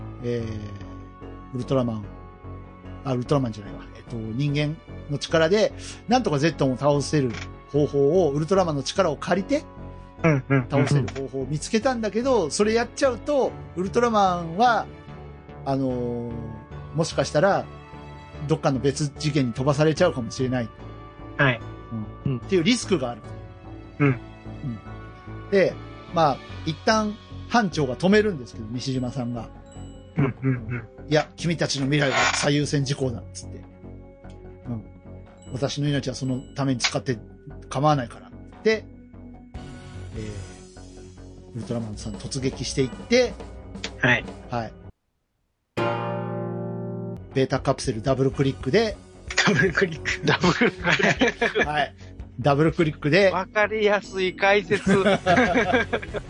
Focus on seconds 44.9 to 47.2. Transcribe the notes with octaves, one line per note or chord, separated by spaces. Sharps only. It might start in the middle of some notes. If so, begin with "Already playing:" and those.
A#2 F3 G3 F4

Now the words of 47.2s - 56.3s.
ベータカプセルダブルクリックで、ダブルクリック。ダブルはい。ダブルクリックで、わかりやすい解説。